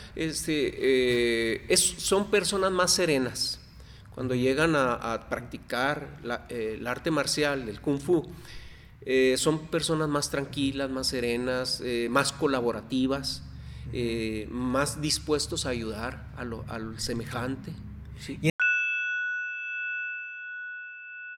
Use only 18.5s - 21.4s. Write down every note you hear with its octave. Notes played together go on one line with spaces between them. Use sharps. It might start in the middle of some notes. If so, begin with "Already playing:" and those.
F#6 E7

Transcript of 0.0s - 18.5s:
Este, eh, son personas más serenas. Cuando llegan a, practicar el arte marcial, el kung fu, eh, son personas más tranquilas, más serenas, eh, más colaborativas eh, más dispuestos a ayudar a lo, al semejante. Y